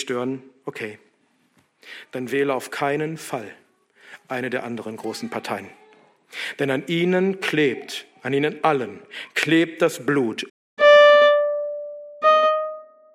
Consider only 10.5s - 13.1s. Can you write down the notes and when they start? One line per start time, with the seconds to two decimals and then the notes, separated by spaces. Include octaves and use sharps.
10.80 D5
12.23 D#5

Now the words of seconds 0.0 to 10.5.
stören, okay, dann wähle auf keinen Fall eine der anderen großen Parteien. Denn an ihnen klebt, an ihnen allen, klebt das Blut